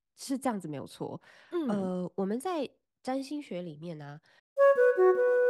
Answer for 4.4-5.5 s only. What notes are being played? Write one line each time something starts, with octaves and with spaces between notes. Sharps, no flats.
C#5
B4
F#4
B4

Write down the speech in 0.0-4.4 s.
是这样子没有错，嗯，呃，我们在占星学里面呢、啊，